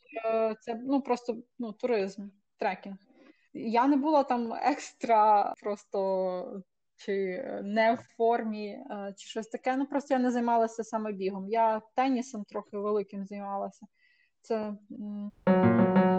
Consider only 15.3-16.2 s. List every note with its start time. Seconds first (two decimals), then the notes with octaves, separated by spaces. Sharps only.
15.47 F#3
15.63 A#2
15.78 F#3
15.96 F#3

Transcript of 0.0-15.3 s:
е, це ну просто ну, туризм, трекінг. Я не була там екстра просто. Чи не в формі, чи щось таке. Ну просто я не займалася саме бігом. Я тенісом трохи великим займалася. Це